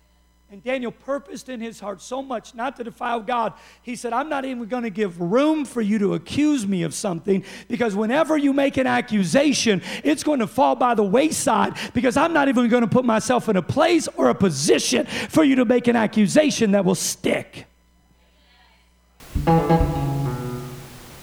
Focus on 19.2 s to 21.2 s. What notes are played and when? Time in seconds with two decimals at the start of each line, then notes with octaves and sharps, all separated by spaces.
19.35 D3
19.47 E3
19.58 D3
19.69 E3
19.80 D3
19.95 C#3
20.25 B2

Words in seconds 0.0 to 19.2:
And Daniel purposed in his heart so much not to defile God. He said, I'm not even going to give room for you to accuse me of something because whenever you make an accusation, it's going to fall by the wayside because I'm not even going to put myself in a place or a position for you to make an accusation that will stick.